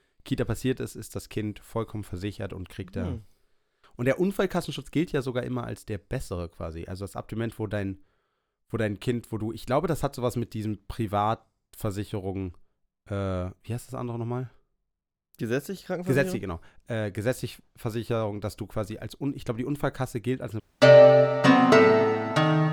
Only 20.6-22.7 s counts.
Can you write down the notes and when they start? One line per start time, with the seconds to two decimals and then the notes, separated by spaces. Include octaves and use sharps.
20.82 C3 A4 D5 D#5 G5
21.44 F#3 B3 C4
21.72 A2 A4 E5 A#5
22.36 D#3